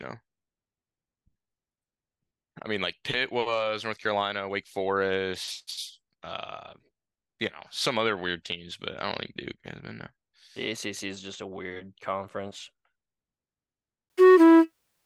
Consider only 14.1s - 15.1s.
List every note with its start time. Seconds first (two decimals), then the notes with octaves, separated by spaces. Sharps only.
14.19 F#4
14.39 E4